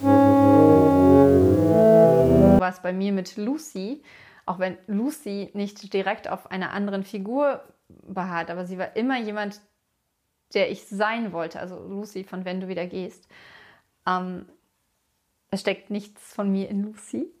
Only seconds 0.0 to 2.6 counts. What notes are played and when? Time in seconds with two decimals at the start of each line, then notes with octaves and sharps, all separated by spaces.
0.02 G#2 C#4
0.19 G#2
0.36 G#2
0.53 D#3
0.68 F#2
0.85 F#2
1.02 C#3
1.18 F#2
1.34 G#2
1.52 E3
1.68 A3
1.85 E3
2.02 C3
2.19 E2
2.35 G3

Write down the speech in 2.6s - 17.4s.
war es bei mir mit Lucy auch wenn Lucy nicht direkt auf einer anderen Figur beharrt, aber sie war immer jemand, der ich sein wollte. Also Lucy von Wenn du wieder gehst. Ähm, es steckt nichts von mir in Lucy,